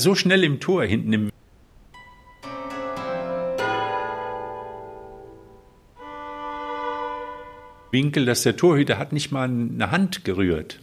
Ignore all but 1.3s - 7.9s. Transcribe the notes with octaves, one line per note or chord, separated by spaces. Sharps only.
B5
C3 A3 C#4 D5 A#5
C4 D4 G#4 D5 E5 F#5
F3 G3 C4 E4 A#4
A2 G3 G#4 B4
D4 B4